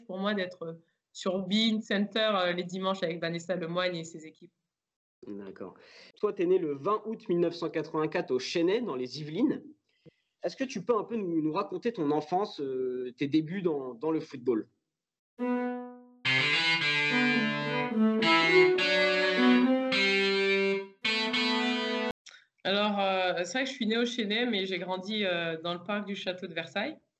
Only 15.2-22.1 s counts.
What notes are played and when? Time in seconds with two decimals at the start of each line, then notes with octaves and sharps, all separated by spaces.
15.40 B3
16.25 C3
16.39 D3
16.53 E3
16.81 D3
17.10 B3
17.38 A3
17.66 B3
17.94 A3
18.23 E3 E4
18.51 F#4
18.79 F#3 D4
19.36 B3
19.64 C4
19.92 G3
21.05 A3 B3
21.34 A3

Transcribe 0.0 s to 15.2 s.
pour moi d'être sur Bean Center euh, les dimanches avec Vanessa Lemoigne et ses équipes. D'accord. Toi, tu es né le 20 août 1984 au Chênay, dans les Yvelines. Est-ce que tu peux un peu nous, raconter ton enfance, euh, tes débuts dans, le football?